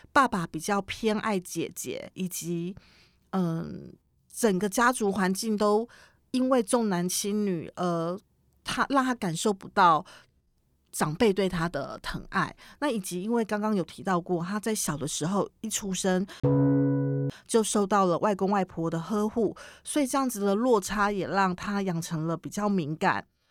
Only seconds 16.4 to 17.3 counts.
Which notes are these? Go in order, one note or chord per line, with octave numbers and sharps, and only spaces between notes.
C#3 B4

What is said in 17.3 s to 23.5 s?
就受到了外公外婆的呵护，所以这样子的落差也让他养成了比较敏感，